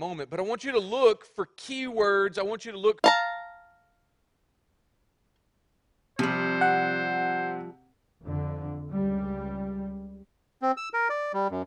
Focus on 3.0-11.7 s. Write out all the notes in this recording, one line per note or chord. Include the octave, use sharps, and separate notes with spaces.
F5 A5 A#5
C3 F3 G3 C5
F#5
F2 D3
C#2 G3
C4
E6
A#4
D5
G3
F#2